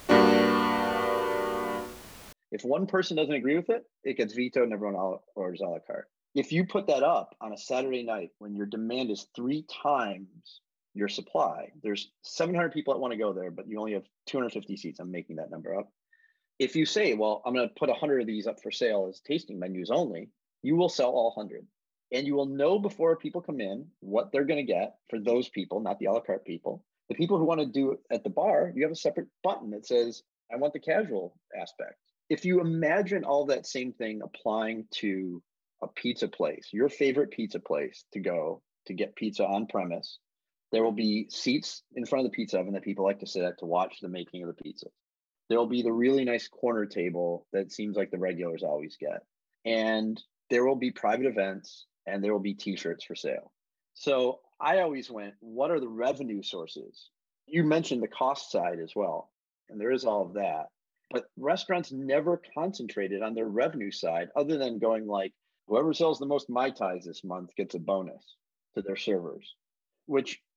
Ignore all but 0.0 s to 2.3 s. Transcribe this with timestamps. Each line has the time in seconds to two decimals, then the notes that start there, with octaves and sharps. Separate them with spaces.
0.09 G2 A#3 D4 F#4